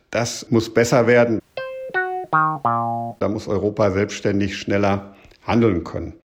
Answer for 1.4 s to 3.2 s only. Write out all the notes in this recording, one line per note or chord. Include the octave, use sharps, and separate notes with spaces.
C5
F#4
D#3
A#2